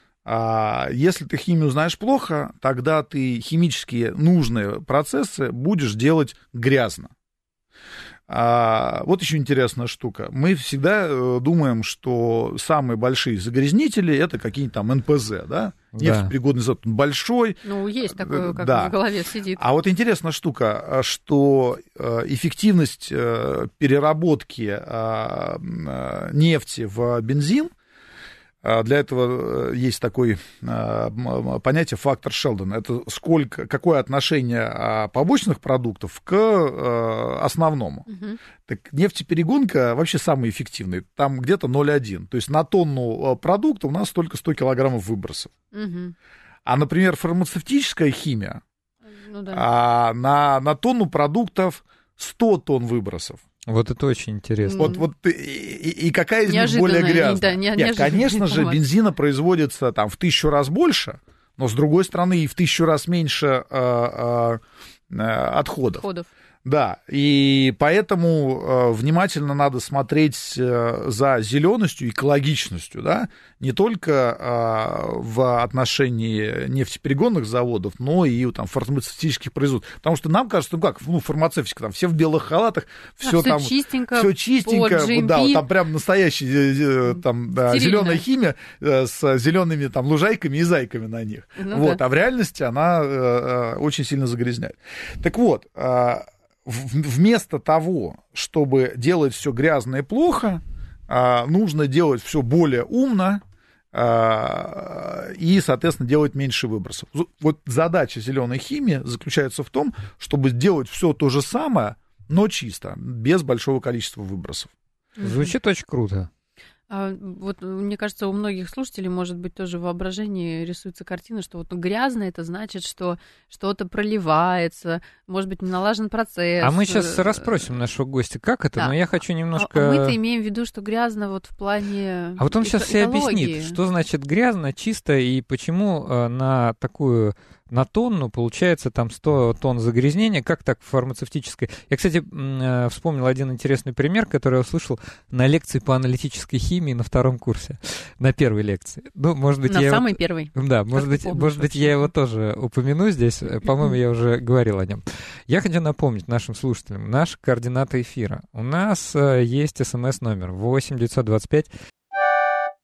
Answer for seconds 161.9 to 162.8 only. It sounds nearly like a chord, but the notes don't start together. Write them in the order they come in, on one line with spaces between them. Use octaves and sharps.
G5 D5 F#5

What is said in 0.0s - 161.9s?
А, если ты химию знаешь плохо, тогда ты химические нужные процессы будешь делать грязно. А, вот еще интересная штука. Мы всегда э, думаем, что самые большие загрязнители это какие-нибудь там НПЗ, да? Нефтепригодный завод большой. Ну, есть такое, как да. в голове сидит. А вот интересная штука, что э, эффективность э, переработки нефти в бензин– для этого э, есть такое а, понятие фактор Шелдона. Это сколько, какое отношение а, побочных продуктов к основному. Угу. Так нефтеперегонка вообще самый эффективный. Там где-то 0,1. То есть на тонну продукта у нас только 100 килограммов выбросов. Угу. А, например, фармацевтическая химия ну, да. а, на, на тонну продуктов 100 тонн выбросов. Вот это очень интересно. Вот, вот и, и, какая из них более грязная? Да, не, Нет, конечно же, бензина производится там в тысячу раз больше, но с другой стороны и в тысячу раз меньше э, э, э отходов. отходов. Да, и поэтому э, внимательно надо смотреть э, за зеленостью, экологичностью, да, не только э, в отношении нефтеперегонных заводов, но и там фармацевтических производств. Потому что нам кажется, ну как, ну, фармацевтика, там все в белых халатах, все а, там... Чистенько, все чистенько, да, вот там прям настоящая там, да, зеленая химия с зелеными там лужайками и зайками на них. Ну, вот, да. а в реальности она очень сильно загрязняет. Так вот, вместо того, чтобы делать все грязно и плохо, а, нужно делать все более умно а, и, соответственно, делать меньше выбросов. Вот задача зеленой химии заключается в том, чтобы сделать все то же самое, но чисто, без большого количества выбросов. Звучит очень круто. А вот мне кажется, у многих слушателей, может быть, тоже в воображении рисуется картина, что вот грязно это значит, что что-то проливается, может быть, не налажен процесс. А мы сейчас расспросим нашего гостя, как это, Да. но я хочу немножко... А мы-то имеем в виду, что грязно вот в плане А вот он сейчас эко- все экологии. объяснит, что значит грязно, чисто и почему э, на такую на тонну получается там 100 тонн загрязнения, как так в фармацевтической. Я, кстати, э, вспомнил один интересный пример, который я услышал на лекции по аналитической химии на втором курсе, на первой лекции. Ну, может быть, На я его- самый первый. Да, может быть, помнишь может быть, я его тоже упомяну здесь. Э, По-моему, я уже говорил о нем. Я хочу напомнить нашим слушателям наши координаты эфира. У нас э, есть смс-номер 8 925